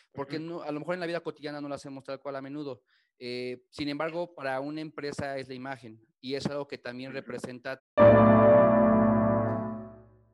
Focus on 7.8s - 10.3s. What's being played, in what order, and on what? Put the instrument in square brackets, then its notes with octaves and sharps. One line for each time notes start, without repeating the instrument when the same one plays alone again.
[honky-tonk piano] B1 A2 D5